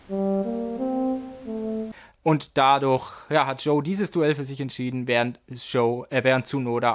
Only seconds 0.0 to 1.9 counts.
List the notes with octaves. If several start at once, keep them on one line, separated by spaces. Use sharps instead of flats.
G3
A#3
C4
A3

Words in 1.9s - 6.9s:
Und dadurch ja, hat Joe dieses Duell für sich entschieden, während, Joe, äh, während Tsunoda